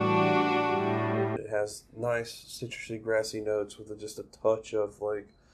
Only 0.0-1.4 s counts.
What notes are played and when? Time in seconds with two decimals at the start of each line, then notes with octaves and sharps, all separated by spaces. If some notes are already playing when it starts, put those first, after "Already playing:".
Already playing: A2 E3 G3 D4 F#4
0.69 A2 G3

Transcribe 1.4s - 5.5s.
It has nice citrusy, grassy notes with just a touch of like